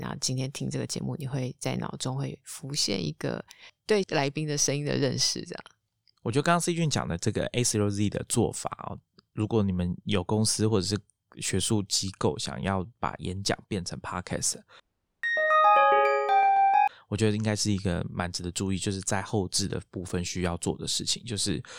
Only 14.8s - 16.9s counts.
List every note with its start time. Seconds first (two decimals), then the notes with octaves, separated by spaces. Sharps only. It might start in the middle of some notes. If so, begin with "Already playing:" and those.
15.23 A#6
15.37 D#5
15.50 D#6
15.64 G#5
15.76 C#5
15.92 G#4
16.05 D7
16.29 G5
16.43 G5
16.56 G5
16.74 G#5